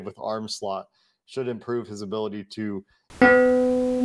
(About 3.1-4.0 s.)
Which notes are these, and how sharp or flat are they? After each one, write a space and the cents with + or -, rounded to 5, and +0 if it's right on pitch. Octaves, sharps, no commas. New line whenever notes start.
B3 +35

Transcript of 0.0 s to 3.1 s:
with arm slot should improve his ability to